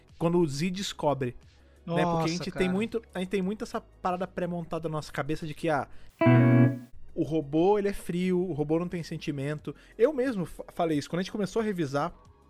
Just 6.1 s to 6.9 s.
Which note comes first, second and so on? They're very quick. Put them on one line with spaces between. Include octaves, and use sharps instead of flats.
E4 B2 B3 A#3 C#4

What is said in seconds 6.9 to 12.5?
o robô ele é frio, o robô não tem sentimento. Eu mesmo falei isso, quando a gente começou a revisar